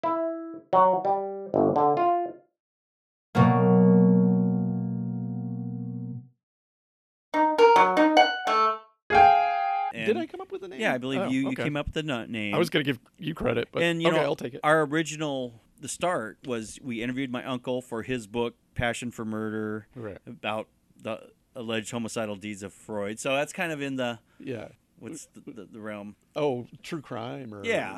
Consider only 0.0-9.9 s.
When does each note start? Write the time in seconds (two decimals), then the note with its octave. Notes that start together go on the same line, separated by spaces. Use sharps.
0.04 E4
0.73 F#3
1.05 G3
1.54 G1
1.76 D3
1.97 F4
3.35 B2 F#3 A#3
7.34 D#4
7.58 A#4
7.76 F#3
7.97 D#4
8.17 F#5
8.47 A3
9.10 G#4 F5 G5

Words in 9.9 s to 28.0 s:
And did I come up with the name? Yeah, I believe Oh, you, you okay. came up with the name. I was going to give you credit, but and you okay, know, I'll take it. Our original, the start was we interviewed my uncle for his book Passion for Murder Right. about the alleged homicidal deeds of Freud. So that's kind of in the yeah. what's the, the, the realm. Oh, true crime or Yeah.